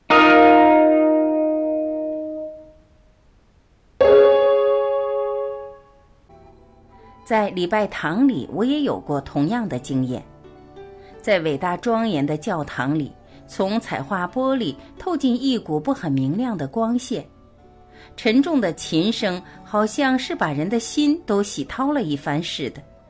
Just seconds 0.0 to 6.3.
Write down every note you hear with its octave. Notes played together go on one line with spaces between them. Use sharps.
D#4 F4 A#4 D#6
G#4 C#5